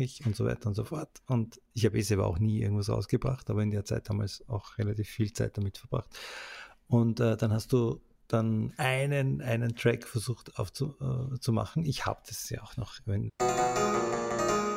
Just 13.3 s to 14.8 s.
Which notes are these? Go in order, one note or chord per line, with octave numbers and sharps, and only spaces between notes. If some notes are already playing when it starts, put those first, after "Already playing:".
B2 F#4
F4
B2 F#4
G#3 F4
A#2
A#2
A#2
D#4
G#3 F4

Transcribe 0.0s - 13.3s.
ich und so weiter und so fort. Und ich habe eh selber auch nie irgendwas rausgebracht, aber in der Zeit damals auch relativ viel Zeit damit verbracht. Und äh, dann hast du dann einen, einen Track versucht aufzumachen. Äh, zu machen. ich habe das ja auch noch. Wenn